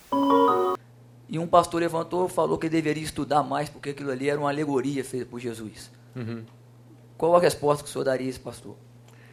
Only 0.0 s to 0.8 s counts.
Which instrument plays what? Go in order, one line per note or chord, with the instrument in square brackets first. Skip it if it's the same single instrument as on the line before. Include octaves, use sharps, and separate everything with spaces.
[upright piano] C#4 [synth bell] B5
[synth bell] B5
[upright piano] A#4 [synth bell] C#6
[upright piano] F#4 [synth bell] D#6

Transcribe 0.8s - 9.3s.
E um pastor levantou e falou que deveria estudar mais porque aquilo ali era uma alegoria feita por Jesus. Uhum. Qual a resposta que o senhor daria a esse pastor?